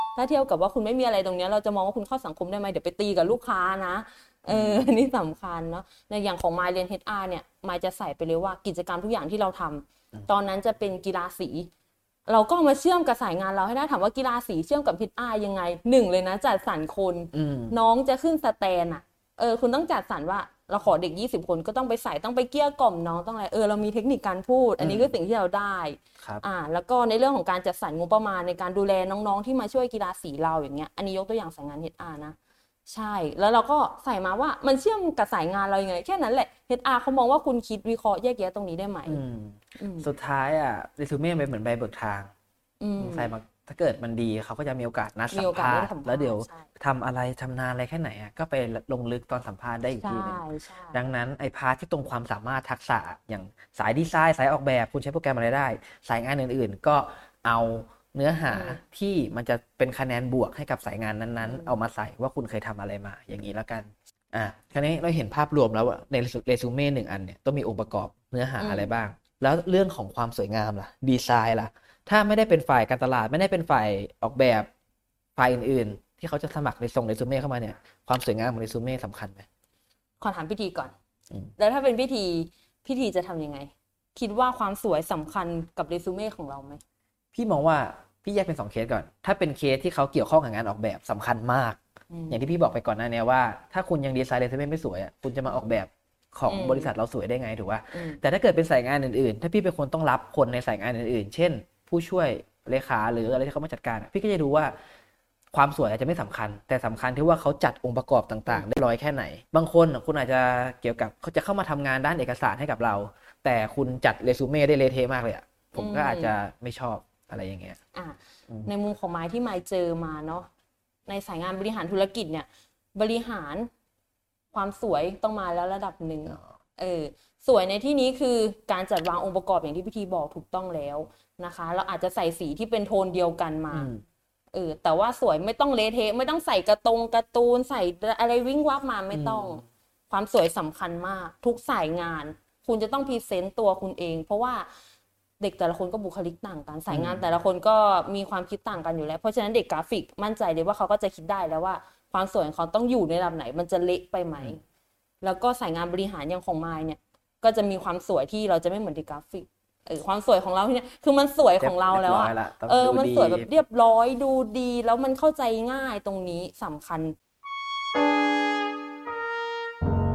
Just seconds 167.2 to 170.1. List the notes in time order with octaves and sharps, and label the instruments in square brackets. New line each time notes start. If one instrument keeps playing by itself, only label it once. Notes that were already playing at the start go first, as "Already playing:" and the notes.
[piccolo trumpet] C#6
[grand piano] D4 B4 A5 [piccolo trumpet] G#4
[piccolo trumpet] A#4 [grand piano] D#6
[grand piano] F#1 C#2